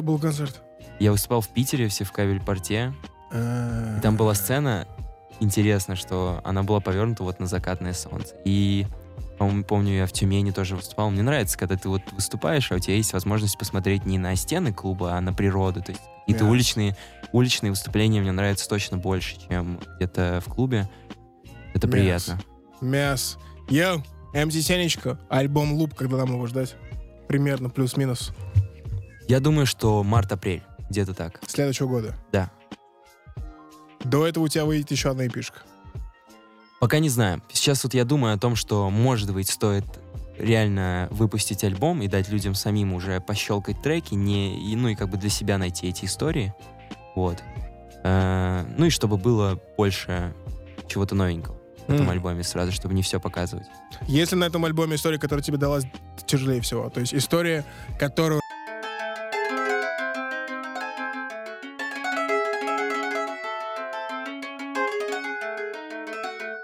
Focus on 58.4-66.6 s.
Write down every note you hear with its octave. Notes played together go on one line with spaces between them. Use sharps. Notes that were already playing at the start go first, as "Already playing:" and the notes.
Already playing: A5
D#4
A3
A4 G#5
A3
A3
G#4 A5
C4 G#5
E5
G#4 F#5
E4
C4
C4
D#4
C4
D#4
F#5
A4 G#5
C4
C4
A3
F#4
C#4
C#4 A5
C#4 G#5
F#5
C#4 E5
G#4 E5
G#4
G#5
C#4
E5
G#4 F#5
C#4 E5
F#5
G#4 E5
F#4 E5
A4
F#4
C4
A4
C4
C#4
C#4
C#4
G#4 C5
G#4 C#5
D#5
C#4 F#5
G#4
A3
G#4
D#4
A3
A3
E5
F#4 F#5
A3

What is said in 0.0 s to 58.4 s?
был концерт? я выступал в Питере, все в кабель-порте, А, там была сцена, интересно, что она была повернута вот на закатное солнце. И, помню, я в Тюмени тоже выступал. Мне нравится, когда ты вот выступаешь, а у тебя есть возможность посмотреть не на стены клуба, а на природу. То есть какие-то Ясно. уличные, уличные выступления мне нравятся точно больше, чем где-то в клубе. Это приятно. Мяс. Йоу, МС Сенечка. Альбом Луп, когда нам его ждать? Примерно, плюс-минус. Я думаю, что март-апрель, где-то так. Следующего года. Да. До этого у тебя выйдет еще одна эпишка. Пока не знаю. Сейчас вот я думаю о том, что, может быть, стоит реально выпустить альбом и дать людям самим уже пощелкать треки, не, и, ну и как бы для себя найти эти истории. Вот. Э, ну и чтобы было больше чего-то новенького в этом Мгм. альбоме сразу, чтобы не все показывать. Если на этом альбоме история, которая тебе далась тяжелее всего, то есть история, которую